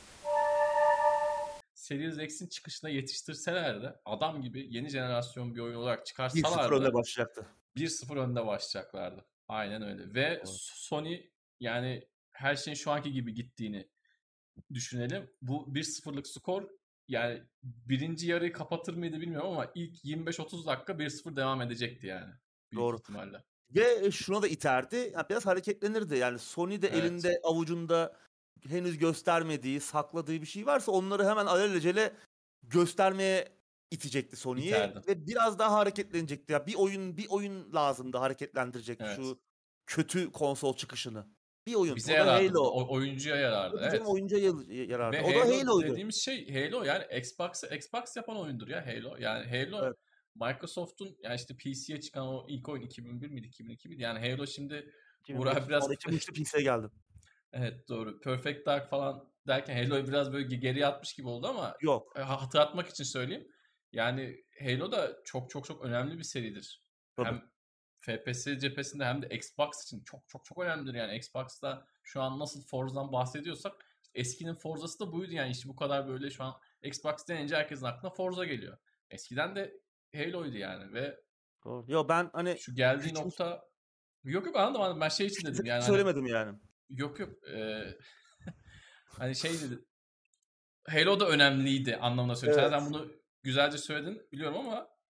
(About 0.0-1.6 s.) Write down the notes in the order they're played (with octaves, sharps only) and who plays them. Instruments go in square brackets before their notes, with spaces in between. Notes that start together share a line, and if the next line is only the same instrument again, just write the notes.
[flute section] D5 A5 A#5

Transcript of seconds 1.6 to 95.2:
Series X'in çıkışına yetiştirselerdi adam gibi yeni jenerasyon bir oyun olarak çıkarsalardı 1-0 önde başlayacaktı. 1-0 önde başlayacaklardı. Aynen öyle. Ve evet. Sony yani her şeyin şu anki gibi gittiğini düşünelim. Bu 1-0'lık skor yani birinci yarıyı kapatır mıydı bilmiyorum ama ilk 25-30 dakika 1-0 devam edecekti yani. Büyük Doğru. ihtimalle. Ve şuna da iterdi. Yani biraz hareketlenirdi. Yani Sony de Evet. elinde avucunda henüz göstermediği, sakladığı bir şey varsa onları hemen alelacele göstermeye itecekti Sony'yi ve biraz daha hareketlenecekti. Ya bir oyun bir oyun lazımdı hareketlendirecek Evet. şu kötü konsol çıkışını. Bir oyun. Bize o da yarardı. Halo. O, oyuncuya yarardı. Bizim Evet. oyuncuya yar- yarardı. Ve o da Halo, Halo'ydu. dediğimiz şey Halo yani Xbox Xbox yapan oyundur ya Halo. Yani Halo Evet. Microsoft'un yani işte PC'ye çıkan o ilk oyun 2001 miydi 2002 miydi? Yani Halo şimdi 2002, Burak biraz- sonra 2003'te PC'ye geldim. Evet doğru Perfect Dark falan derken Halo'yu biraz böyle geriye atmış gibi oldu ama Yok. e, hatırlatmak için söyleyeyim. Yani Halo da çok çok çok önemli bir seridir. Tabii. Hem FPS cephesinde hem de Xbox için çok çok çok önemlidir. Yani Xbox'ta şu an nasıl Forza'dan bahsediyorsak eskinin Forza'sı da buydu yani işte bu kadar böyle şu an Xbox denince herkesin aklına Forza geliyor. Eskiden de Halo'ydu yani ve Doğru. Yo ben hani şu geldiği Küçük- nokta yok yok anladım anladım ben şey için dedim yani hani- söylemedim yani. Yok yok. Ee, hani şey dedi. Halo da önemliydi anlamında söylüyorum. Evet. Sen bunu güzelce söyledin biliyorum ama